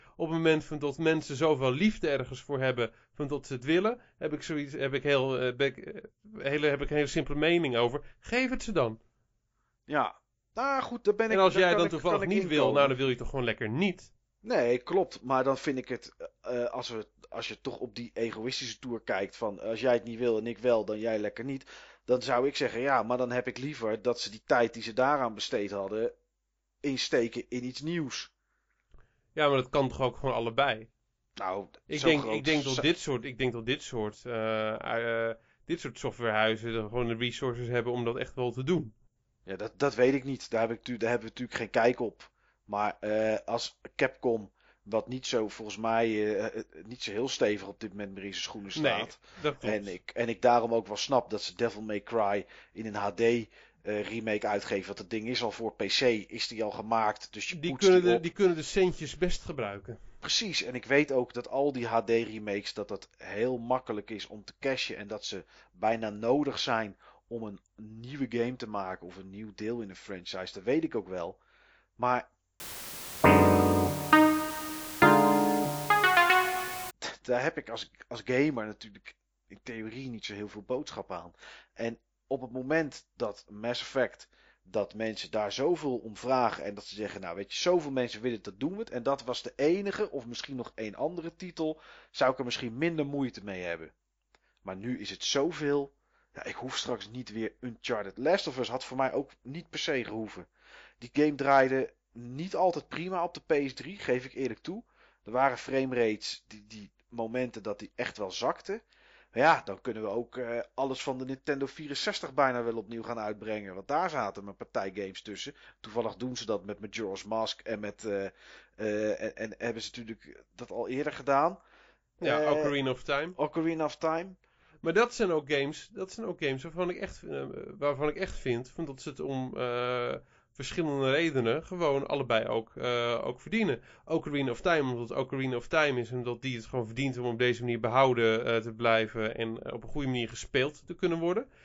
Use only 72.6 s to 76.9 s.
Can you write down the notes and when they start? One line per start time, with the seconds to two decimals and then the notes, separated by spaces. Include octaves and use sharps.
73.24 F#2 D3 G#3 B3 D#4
74.13 D#4
75.02 D3 G#3 D#4 F4
75.90 G#4
76.04 F#4
76.17 F4
76.30 F#4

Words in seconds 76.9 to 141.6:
daar heb ik als, als gamer natuurlijk in theorie niet zo heel veel boodschap aan. En op het moment dat Mass Effect dat mensen daar zoveel om vragen en dat ze zeggen, nou weet je, zoveel mensen willen dat doen we het. En dat was de enige, of misschien nog één andere titel, zou ik er misschien minder moeite mee hebben. Maar nu is het zoveel. Ja, ik hoef straks niet weer Uncharted. Last of Us had voor mij ook niet per se gehoeven. Die game draaide niet altijd prima op de PS3, geef ik eerlijk toe. Er waren framerates, die, die momenten dat die echt wel ja, dan kunnen we ook uh, alles van de Nintendo 64 bijna wel opnieuw gaan uitbrengen. Want daar zaten een partij games tussen. Toevallig doen ze dat met Majora's Mask en met. Uh, uh, en, en, hebben ze natuurlijk dat al eerder gedaan. Ja, Ocarina of Time. Ocarina of Time. Maar dat zijn ook games, dat zijn ook games waarvan ik echt, waarvan ik echt vind, vind dat ze het om verschillende redenen gewoon allebei ook, uh, ook verdienen. Ocarina of Time, omdat Ocarina of Time is omdat die het gewoon verdient om op deze manier behouden uh, te blijven en op een goede manier gespeeld te kunnen worden.